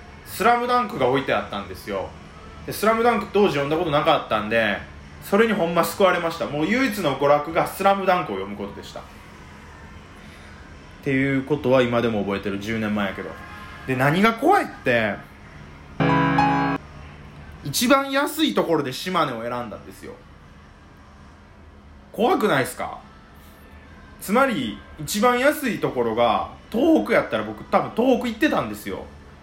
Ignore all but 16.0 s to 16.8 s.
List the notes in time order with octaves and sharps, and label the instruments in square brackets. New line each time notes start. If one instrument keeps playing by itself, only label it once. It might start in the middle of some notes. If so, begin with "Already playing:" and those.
Already playing: [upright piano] C#2 C#3 E3 C#5
B5
G#5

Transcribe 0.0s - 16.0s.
「スラムダンクが置いてあったんですよ。で「スラムダンク当時読んだことなかったんでそれにほんま救われました。もう唯一の娯楽が「スラムダンクを読むことでした。っていうことは今でも覚えてる。10年前やけど。で何が怖いって